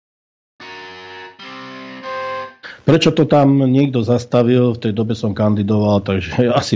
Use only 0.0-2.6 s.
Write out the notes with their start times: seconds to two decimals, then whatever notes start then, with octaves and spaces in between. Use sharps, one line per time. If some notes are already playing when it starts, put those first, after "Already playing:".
0.61 F#4 A#4
1.39 G3 C4
2.03 B3 G4 C5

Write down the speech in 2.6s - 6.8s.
Prečo to tam niekto zastavil, v tej dobe som kandidoval, takže asi